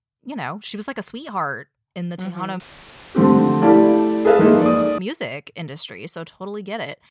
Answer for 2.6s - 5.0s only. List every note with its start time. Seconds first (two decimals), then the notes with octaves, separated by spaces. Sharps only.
3.15 D3 F3 A3 C4 G4
3.62 A3 E4 G4 D5 F5 A5
4.25 G#4 A4 B4 E5 F5
4.39 F3 A#3 D#4 G#4
4.61 D5 D#6